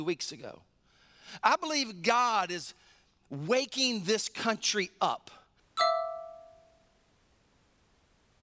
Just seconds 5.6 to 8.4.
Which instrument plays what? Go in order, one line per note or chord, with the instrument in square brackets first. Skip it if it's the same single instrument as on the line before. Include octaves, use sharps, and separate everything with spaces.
[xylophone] E5 F5 D6 E6